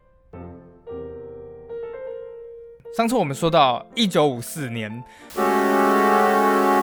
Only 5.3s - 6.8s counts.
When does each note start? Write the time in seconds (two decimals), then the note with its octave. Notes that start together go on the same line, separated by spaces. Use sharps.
5.37 G#3 A3 C#4 F#4 G4 A4